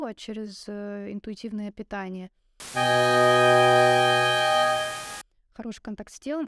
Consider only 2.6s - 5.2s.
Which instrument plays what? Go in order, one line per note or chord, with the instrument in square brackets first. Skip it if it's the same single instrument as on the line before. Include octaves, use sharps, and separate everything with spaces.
[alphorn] B2 [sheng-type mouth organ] D#5 G5 G#5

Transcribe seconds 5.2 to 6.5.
Хороший контакт с телом,